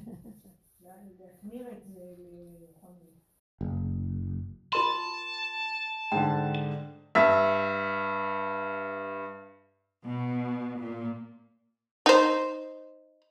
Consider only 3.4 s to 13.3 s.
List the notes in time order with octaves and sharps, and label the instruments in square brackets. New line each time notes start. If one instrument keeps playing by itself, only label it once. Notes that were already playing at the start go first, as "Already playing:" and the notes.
[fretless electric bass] F#1
[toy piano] F4 A#4 C6 [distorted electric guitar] A5
[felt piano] G#2 D3 [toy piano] G5
[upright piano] G2 E5
[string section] B2
A#2
[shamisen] D#4 C5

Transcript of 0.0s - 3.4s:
לה- להחמיר את זה לרוחני.